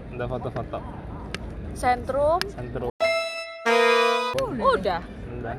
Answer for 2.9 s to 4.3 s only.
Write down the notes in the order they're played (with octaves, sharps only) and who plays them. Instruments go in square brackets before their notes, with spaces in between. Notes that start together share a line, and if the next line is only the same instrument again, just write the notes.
[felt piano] E5 C7 [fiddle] E6
[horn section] A#3 [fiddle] B4 D#6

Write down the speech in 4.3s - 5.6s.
Udah. udah Udah.